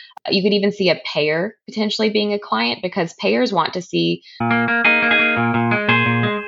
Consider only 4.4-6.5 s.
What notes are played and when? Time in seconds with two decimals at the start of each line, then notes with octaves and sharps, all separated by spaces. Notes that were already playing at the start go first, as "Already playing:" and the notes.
Already playing: A#2
4.51 A#3
4.68 A#3
4.85 A#3 D#4 G#4
5.02 A#3
5.11 D#4 G#4
5.19 A#3
5.37 A#2
5.54 A#2
5.71 G#3
5.88 A#2 G#4 C5
6.06 A#2
6.23 G#3